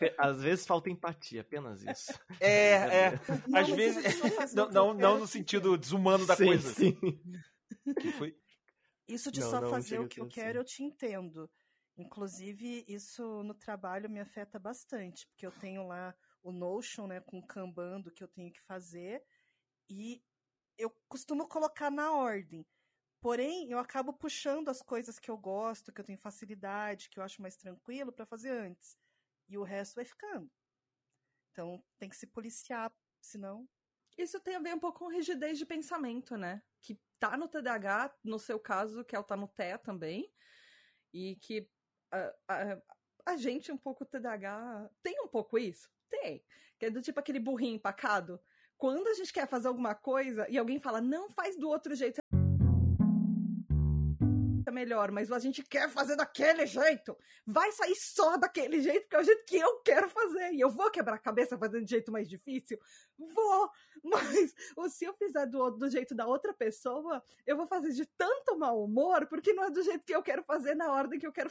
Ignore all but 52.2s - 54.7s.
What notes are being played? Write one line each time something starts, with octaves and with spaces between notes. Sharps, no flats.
F#2 C#3 F#3
F1 F2 B2 G3
F3 G#3 A#3 B3
D2
F1 G#2 B3 D4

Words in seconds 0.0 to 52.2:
Às vezes falta empatia, apenas isso. É, é. Às vezes. Não, não, não no sentido desumano da sim, coisa. Sim. Que foi? Isso de não, só não, fazer o que eu quero, assim. eu te entendo. Inclusive, isso no trabalho me afeta bastante, porque eu tenho lá o Notion, né, com o Kanban do que eu tenho que fazer, e eu costumo colocar na ordem. Porém, eu acabo puxando as coisas que eu gosto, que eu tenho facilidade, que eu acho mais tranquilo para fazer antes. E o resto vai ficando. Então, tem que se policiar, senão. Isso tem a ver um pouco com rigidez de pensamento, né? Que tá no TDAH, no seu caso, que é o tá no TEA também. E que a, a, a gente um pouco TDAH tem um pouco isso? Tem. Que é do tipo aquele burrinho empacado. Quando a gente quer fazer alguma coisa e alguém fala, não faz do outro jeito